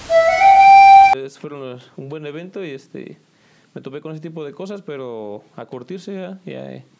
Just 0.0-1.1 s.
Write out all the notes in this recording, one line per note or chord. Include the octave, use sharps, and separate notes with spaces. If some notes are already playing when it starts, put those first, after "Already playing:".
E5
F#5
G5
G5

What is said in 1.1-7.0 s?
fueron un buen evento y este me topé con ese tipo de cosas, pero a curtirse ya, ya eh,